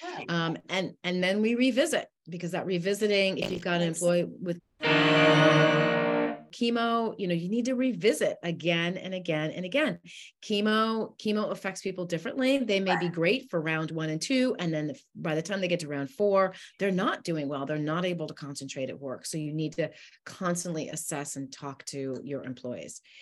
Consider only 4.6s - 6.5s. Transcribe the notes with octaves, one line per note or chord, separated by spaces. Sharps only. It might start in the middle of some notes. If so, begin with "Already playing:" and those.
D#3 A#3 D4 D#5 F#6